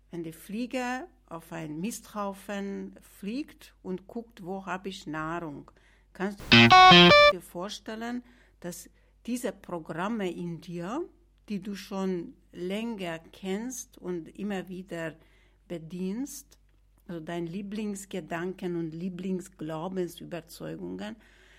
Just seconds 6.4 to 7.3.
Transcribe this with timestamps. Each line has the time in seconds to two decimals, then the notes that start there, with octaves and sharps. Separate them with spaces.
6.53 A#2
6.72 F#4
6.91 F3
7.11 D5